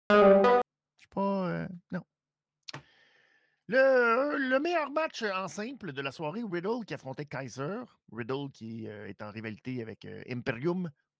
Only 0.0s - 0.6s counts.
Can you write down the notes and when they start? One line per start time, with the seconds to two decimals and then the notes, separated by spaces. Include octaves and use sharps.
0.10 G#3
0.22 G3
0.44 B3